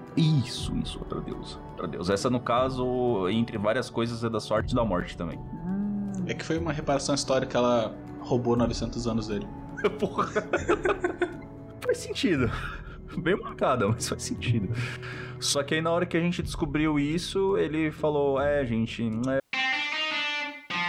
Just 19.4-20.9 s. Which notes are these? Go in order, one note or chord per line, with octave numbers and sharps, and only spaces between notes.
C4
D4
D#4
D4
F3